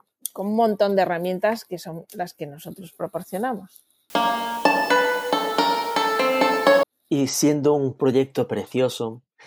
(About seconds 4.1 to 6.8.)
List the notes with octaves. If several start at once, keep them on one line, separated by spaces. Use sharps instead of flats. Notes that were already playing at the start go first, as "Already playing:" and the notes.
A#3
A5
B4
A4
A#4
A4
C4
A4
C#5